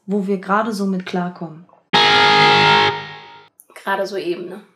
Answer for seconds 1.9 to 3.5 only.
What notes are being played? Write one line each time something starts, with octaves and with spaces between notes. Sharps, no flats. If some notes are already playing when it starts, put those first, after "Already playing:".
G#4 A#4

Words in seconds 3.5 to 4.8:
Gerade so eben, ne?